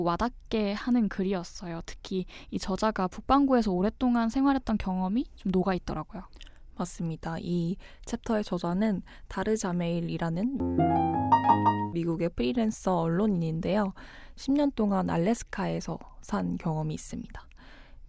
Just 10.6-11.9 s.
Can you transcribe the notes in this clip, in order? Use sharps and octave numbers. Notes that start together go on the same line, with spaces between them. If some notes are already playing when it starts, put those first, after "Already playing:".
Already playing: F2
E3 F5
G#5
G5
G#1 G#5
A#5
G#5
G#2 A#5
A#5